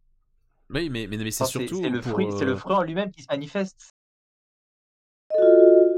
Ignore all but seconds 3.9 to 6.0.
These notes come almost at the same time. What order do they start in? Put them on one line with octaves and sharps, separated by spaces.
D#5 A4 F#4 F4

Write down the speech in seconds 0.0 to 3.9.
Oui mais mais, mais c'est surtout c'est le pour, euh, fruit en lui-même qui se manifeste.